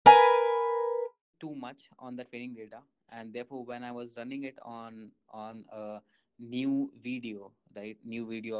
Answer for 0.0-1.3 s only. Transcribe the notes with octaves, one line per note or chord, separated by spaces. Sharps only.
A#4 B4 G#5